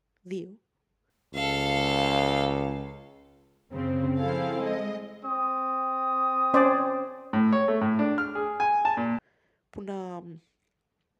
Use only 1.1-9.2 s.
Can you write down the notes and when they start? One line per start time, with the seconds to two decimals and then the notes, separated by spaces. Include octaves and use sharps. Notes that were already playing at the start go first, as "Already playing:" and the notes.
1.34 C#2 A4 F5
3.71 F#2 C#3 C4
4.18 F3 C4 E4 G#4 A4 F5
4.62 G#3 D#5
5.24 C4 D#6
6.54 C#4 C5 D5
7.33 A2
7.53 C#5
7.68 A3
7.81 A2
7.99 D4
8.18 F6
8.35 G#4
8.60 G#5
8.85 A5
8.97 A#2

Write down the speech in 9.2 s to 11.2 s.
που να,